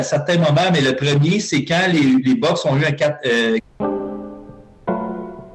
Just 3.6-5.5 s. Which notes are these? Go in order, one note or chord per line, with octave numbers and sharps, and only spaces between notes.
G#3 C4 D4 G4
F#3 A3 F4 B4